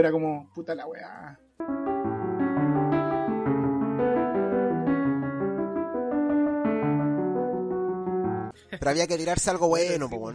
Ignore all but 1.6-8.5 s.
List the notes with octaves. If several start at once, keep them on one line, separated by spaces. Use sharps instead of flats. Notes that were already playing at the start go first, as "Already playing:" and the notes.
Already playing: E4
C#4
G4
A2
F#3
C#4
D3
G4
E4
G4
A3
C#3
C#3
A3
B3
E4
G3
B3
E3
C#4
C#3
C#4
G3
E4
E4
B3
D4
D4
D4
A3
D3
D4
F#3
B3
F#3
F#4
F#3
F#3
A2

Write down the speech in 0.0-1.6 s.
Era como, puta la weá.